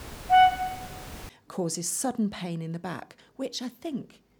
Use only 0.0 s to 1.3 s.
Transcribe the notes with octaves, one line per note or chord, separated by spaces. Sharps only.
F#5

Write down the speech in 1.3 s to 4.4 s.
causes sudden pain in the back, which I think